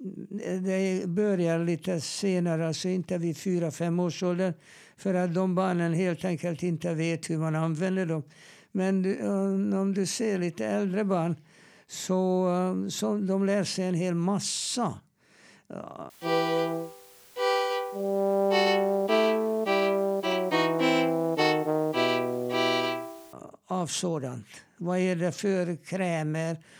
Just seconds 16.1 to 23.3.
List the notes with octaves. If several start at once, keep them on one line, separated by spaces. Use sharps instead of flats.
E3 G4 B4
G4 B4
G3
F#4 A4
A3 E4 G4
G3 E4 G4
F#3 E4 G4
E3 D#4 F#4
C4 E4
D#3 F#4 A4
D#3
B2 E4 G4
E4 G4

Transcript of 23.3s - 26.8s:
av sådant. Vad är det för krämer